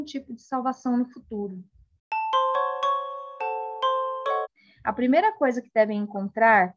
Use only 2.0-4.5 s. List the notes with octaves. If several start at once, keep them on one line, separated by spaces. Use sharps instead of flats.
A5
C5 C6
C5 C#5 F#5 C#6
C#5 C#6
A4 C5 F#5 A5
C5 C6
A4 C#5 D#5 F#5 C#6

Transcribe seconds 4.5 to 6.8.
A primeira coisa que devem encontrar,